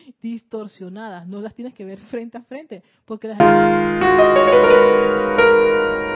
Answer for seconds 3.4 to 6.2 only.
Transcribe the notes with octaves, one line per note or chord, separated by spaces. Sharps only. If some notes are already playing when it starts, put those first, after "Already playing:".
Already playing: D#3 G#3 F4
F#4
D#5
C#5
C#5
B4
A#4
B4
A#4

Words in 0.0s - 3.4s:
distorsionadas. No las tienes que ver frente a frente, porque las